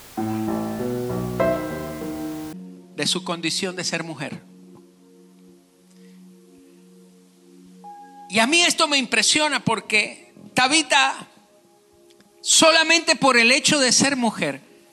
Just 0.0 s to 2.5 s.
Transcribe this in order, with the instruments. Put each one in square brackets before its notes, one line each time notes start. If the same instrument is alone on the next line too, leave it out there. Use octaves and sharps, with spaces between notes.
[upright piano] A2
A1
B2
B1
[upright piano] D#3 [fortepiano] C5 E5
[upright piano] D#2
D#3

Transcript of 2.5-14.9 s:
de su condición de ser mujer. Y a mí esto me impresiona porque Tabita, solamente por el hecho de ser mujer,